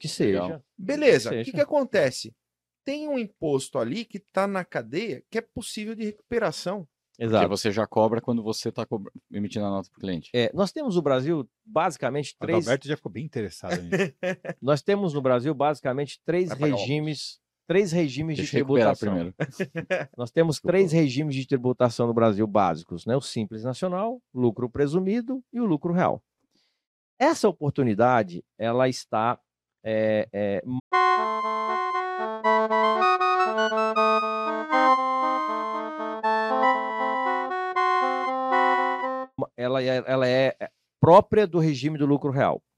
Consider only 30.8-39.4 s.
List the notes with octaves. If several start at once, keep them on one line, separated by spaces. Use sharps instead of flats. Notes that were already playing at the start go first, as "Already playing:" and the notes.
F#4 C6
A3
A3
F#4
F#4
A3
A3 B5
A3 B5
C6
F#4
D#6
F#4 D#6
E6
A3
F#6
A3
E6
A3 D#6
A3
D#4
C4 C6
C4
D#4
A3
D#4
A3
A3 A5
C4
B5
A3
C4
F#4
F#4
F#4 C6
C4
C4
F#4 B5
C4
C4